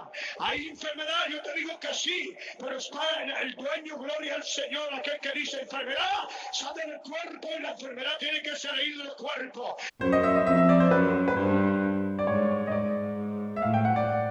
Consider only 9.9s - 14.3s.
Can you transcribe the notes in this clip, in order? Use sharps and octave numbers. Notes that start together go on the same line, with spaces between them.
F#2 C5
D#5
E5
D#5
F2 E5
E5
D5
C5
F#2 B4
B4
G2 C5
D5
G#2 C#5
D#5
G#2 D5
E5
A2 F5
G5
F#5
D5